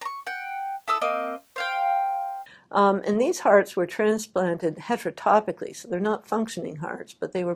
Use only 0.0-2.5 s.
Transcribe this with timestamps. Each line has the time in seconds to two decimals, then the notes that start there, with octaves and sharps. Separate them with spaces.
0.01 A#5 C#6
0.27 F#5 G5
0.88 E4 A4 D#6 E6
1.02 A#3 C4 D#5
1.56 C5 F5 G5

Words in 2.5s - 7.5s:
Um, and these hearts were transplanted heterotopically, so they're not functioning hearts, but they were